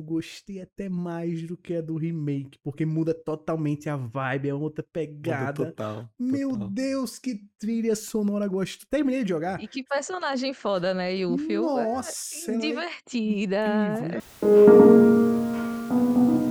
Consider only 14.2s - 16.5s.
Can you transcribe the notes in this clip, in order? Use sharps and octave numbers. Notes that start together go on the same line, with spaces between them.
G#3
A#3
A#3
B3
B3
D#4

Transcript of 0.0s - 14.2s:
gostei até mais do que a do remake, porque muda totalmente a vibe, é outra pegada. Muda total, Meu total. Deus, que trilha sonora gosto. Terminei de jogar. E que personagem foda, né, Yuffie? É Nossa, é divertida. É